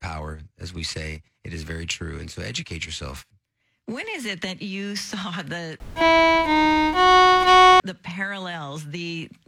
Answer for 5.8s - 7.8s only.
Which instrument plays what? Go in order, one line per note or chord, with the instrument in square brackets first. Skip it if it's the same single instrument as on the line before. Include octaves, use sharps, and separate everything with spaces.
[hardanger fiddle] E4
D#4
F#4
F#4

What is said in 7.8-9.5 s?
the parallels, the